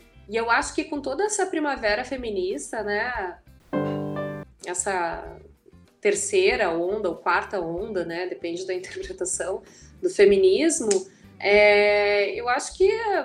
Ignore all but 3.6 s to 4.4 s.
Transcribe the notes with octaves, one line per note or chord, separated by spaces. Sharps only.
G2 D3 C5
D5